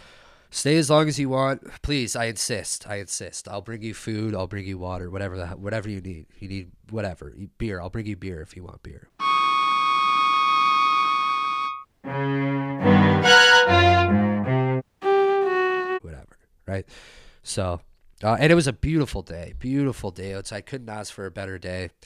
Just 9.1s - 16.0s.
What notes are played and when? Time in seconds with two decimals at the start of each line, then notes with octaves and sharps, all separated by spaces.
9.22 C#6 D#6
12.08 C#3
12.81 G2 D#3 B3
13.26 B4 F#5 A#5 F6 F#6 G#6
13.67 F#2 F4
14.09 G#2
14.46 C3
15.04 G4
15.45 F#4